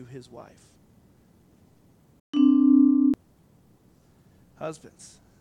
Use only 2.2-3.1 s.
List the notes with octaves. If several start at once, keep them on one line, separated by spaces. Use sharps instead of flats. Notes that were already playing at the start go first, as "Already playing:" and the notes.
C4 D4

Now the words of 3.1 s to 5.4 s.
Husbands